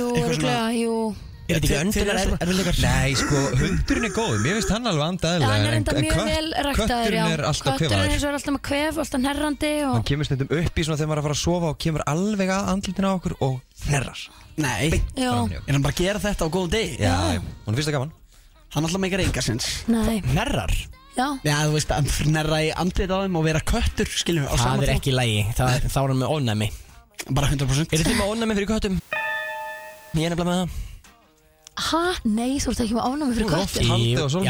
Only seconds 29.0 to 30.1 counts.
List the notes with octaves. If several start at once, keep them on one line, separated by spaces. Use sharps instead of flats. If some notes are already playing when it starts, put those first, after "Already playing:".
D#5 A5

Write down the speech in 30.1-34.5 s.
Ég er nefnilega með það Ha, nei, þú ert ekki með ánámi fyrir Þú ert köttur Haldið á sólmyndi?